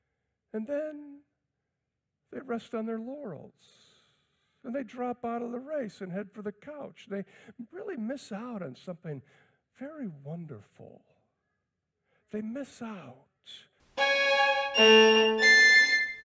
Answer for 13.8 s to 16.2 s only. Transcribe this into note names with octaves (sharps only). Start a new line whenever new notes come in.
C#5 G#5
A3 F7
A6 C7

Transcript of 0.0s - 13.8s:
And then they rest on their laurels and they drop out of the race and head for the couch. They really miss out on something very wonderful. They miss out